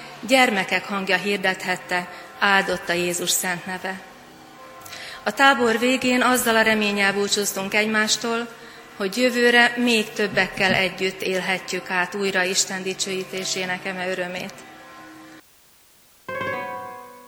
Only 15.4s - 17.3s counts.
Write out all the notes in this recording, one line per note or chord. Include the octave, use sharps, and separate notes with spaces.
C5
C#5
C5
C#5
B3